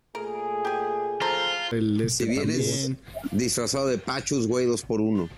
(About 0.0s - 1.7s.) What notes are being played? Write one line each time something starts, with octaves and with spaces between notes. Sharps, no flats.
A#2 A3 G#4 A#4
G4 G#5
F3 F4 A4 A#5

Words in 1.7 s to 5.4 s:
el este Si vienes también. disfrazado de pachus, güey, dos por uno.